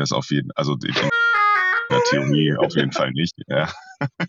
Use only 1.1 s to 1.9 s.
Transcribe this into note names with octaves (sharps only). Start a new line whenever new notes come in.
A#4
G#4
F#4
A#4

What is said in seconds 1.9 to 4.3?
der Theorie auf jeden Fall nicht. Ja.